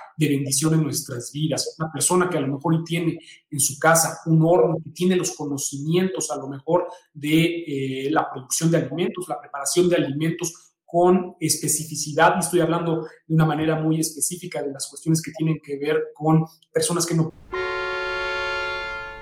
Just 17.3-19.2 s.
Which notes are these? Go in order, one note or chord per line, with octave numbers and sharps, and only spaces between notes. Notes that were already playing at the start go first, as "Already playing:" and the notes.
F4 F#4 A4 C#5 C6 A#6